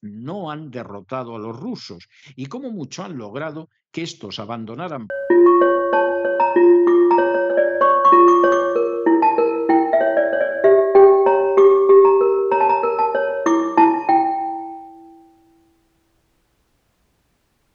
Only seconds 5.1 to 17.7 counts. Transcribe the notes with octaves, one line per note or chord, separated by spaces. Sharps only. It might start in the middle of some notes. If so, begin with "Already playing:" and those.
Already playing: C#5
F4
C#6
C#5
C#5 A5
C#5
A#5
F4
F4 D6
A#5
C#5
C#5
C#5
D5
C#5 C#6
C#6
F4
D6
C#5
D6
A#4
E4
A5
A#4
E4 G5
E5
C#5
D5
C#5
D5
G4 E5
G4 G5
C#5 A#5
G4 D6
G4
A#5
A#4
C#5 A#5
A5
A#5
A#4
A5
C#5
E4 D6
E4 A5
E4 G5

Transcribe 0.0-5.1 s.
no han derrotado a los rusos y como mucho han logrado que estos abandonaran